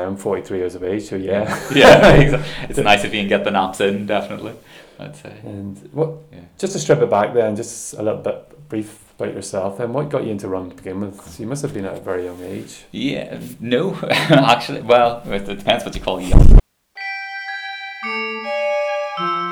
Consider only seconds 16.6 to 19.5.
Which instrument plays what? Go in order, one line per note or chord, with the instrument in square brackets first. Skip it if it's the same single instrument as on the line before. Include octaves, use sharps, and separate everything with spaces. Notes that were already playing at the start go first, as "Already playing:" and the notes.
[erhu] G5 [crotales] B6 D7
[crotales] G#6
[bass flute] A3 [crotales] D6 C#7
[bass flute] D5 [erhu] G#5
[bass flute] F3 [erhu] C5 [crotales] E6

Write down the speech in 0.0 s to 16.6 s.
I'm 43 years of age, so yeah. yeah, exactly. It's nice if you can get the naps in, definitely. I'd say. And what? Yeah. Just to strip it back, then, just a little bit brief about yourself. Then, what got you into running to begin with? So you must have been at a very young age, Yeah, no, actually, well, it depends what you call young.